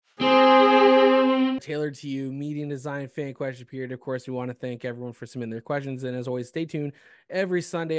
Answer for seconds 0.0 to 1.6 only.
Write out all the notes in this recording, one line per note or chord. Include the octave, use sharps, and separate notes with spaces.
C4 G#4 C5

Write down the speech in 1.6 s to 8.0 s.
Taylor'd To You Media & Design fan question period. Of course, we want to thank everyone for submitting their questions. And as always, stay tuned every Sunday